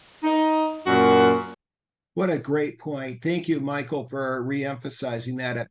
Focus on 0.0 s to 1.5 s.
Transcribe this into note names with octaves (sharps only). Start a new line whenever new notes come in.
D#4
F#2 A#2 F#4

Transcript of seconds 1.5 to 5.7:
What a great point. Thank you, Michael, for reemphasizing that.